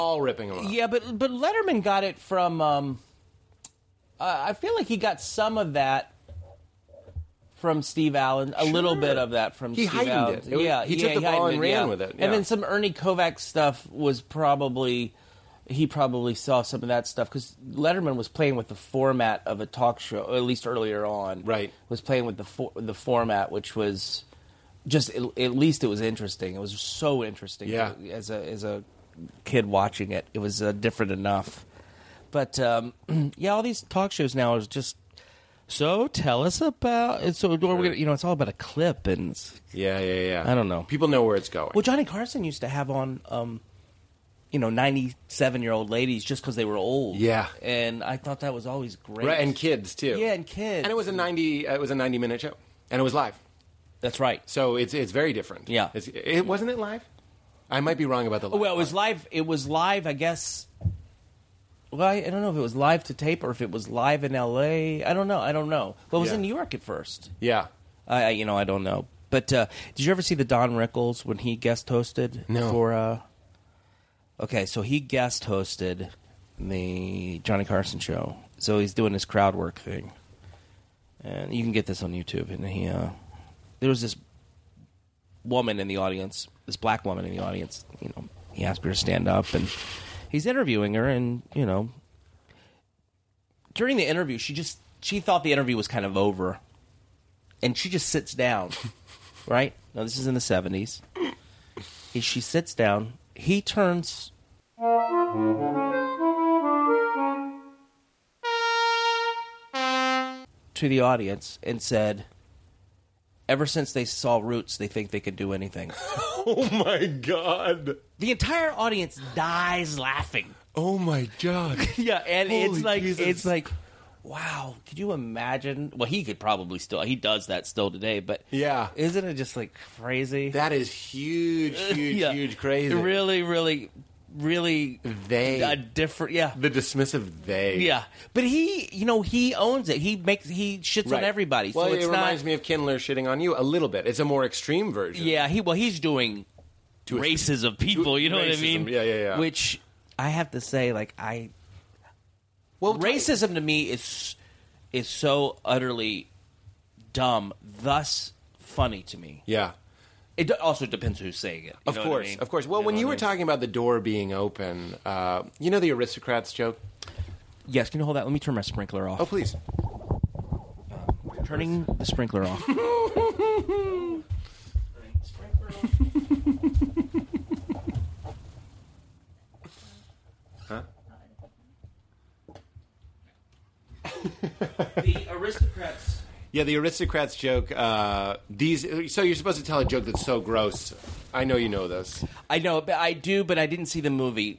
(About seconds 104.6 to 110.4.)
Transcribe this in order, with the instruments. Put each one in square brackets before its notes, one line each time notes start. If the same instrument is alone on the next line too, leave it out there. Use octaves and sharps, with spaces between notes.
[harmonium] A#3
E5
F4
A2
D3
C#4
C5
E4
E4
D4
A#4
C#4
[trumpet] A#4
C4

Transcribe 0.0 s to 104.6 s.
all ripping him off. Yeah, but but Letterman got it from. Um, uh, I feel like he got some of that from Steve Allen, a little bit of that from He Steve heightened Allen. it. It was- yeah, he yeah, took the ball and ran yeah. with it. And then some Ernie Kovacs stuff was probably he probably saw some of that stuff because Letterman was playing with the format of a talk show, at least earlier on. Right. was playing with the for, the format, which was just at, at least it was interesting. It was so interesting. Yeah. as a as a kid watching it, it was uh, different enough. But um, yeah, all these talk shows now is just. So tell us about. So we're gonna, you know, it's all about a clip, and Yeah, yeah, yeah. I don't know. People know where it's going. well, Johnny Carson used to have on, um, you know, ninety-seven-year-old ladies just because they were old. Yeah. and I thought that was always great. right, and kids too. yeah, and kids, and it was a ninety. Uh, it was a ninety minute show, and it was live. That's right. So it's it's very different. Yeah. It's, it wasn't it live. I might be wrong about the. Live well, it was live. It was live, I guess. Well, I, I don't know if it was live to tape or if it was live in L.A. I don't know. I don't know. Well, it was Yeah. in New York at first. Yeah. I, I you know, I don't know. But uh, did you ever see the Don Rickles when he guest hosted? No. For uh, okay, so he guest hosted the Johnny Carson show. So he's doing this crowd work thing, and you can get this on YouTube. And he, uh, there was this woman in the audience, this black woman in the audience. You know, he asked her to stand up, and he's interviewing her, and you know, during the interview, she just she thought the interview was kind of over, and she just sits down. right now, this is in the seventies. She sits down. He turns